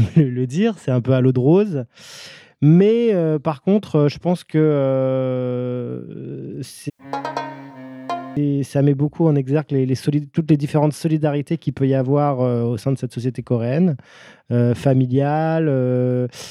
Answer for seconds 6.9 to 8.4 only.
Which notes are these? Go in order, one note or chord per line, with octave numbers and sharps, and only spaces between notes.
C#3
C#4
D#4
D#4
C3
F4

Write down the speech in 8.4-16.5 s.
ça met beaucoup en exergue les, toutes les différentes solidarités qu'il peut y avoir euh, au sein de cette société coréenne, familiale, euh,